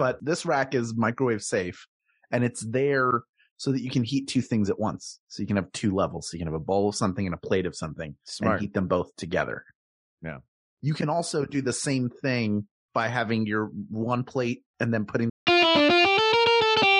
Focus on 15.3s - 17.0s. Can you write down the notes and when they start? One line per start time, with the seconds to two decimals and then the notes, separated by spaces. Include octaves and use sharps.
15.48 F4
15.62 E4
15.76 D4
15.90 F4
16.05 G4
16.18 A4
16.33 A#4
16.47 A#4
16.62 A4
16.77 A4
16.83 G4